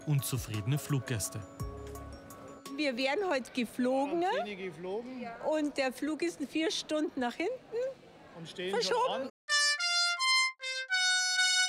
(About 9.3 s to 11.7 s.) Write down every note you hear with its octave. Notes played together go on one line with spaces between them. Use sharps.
D5
F5
C6
C5
F#5
F#5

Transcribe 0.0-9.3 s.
unzufriedene Fluggäste. Wir werden heute geflogen, und der Flug ist vier Stunden nach hinten und stehen Verschoben.